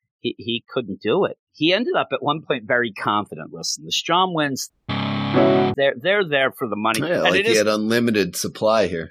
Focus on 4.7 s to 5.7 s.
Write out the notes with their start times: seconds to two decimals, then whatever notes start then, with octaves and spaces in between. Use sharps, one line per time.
4.89 G#2 C#3
5.34 B2 E3 B3 C#4 E4 F#4